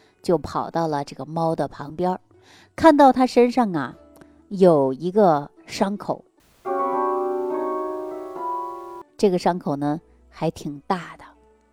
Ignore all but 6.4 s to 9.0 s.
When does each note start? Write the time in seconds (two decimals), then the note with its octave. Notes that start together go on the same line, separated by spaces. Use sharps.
6.65 C#4 F#4 G4 F5
6.79 C4 B5 C#6
6.92 C4 D4
7.50 D#4 C#5
8.11 E5
8.35 F4 B5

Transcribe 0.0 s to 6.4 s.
就跑到了这个猫的旁边，看到它身上啊有一个伤口，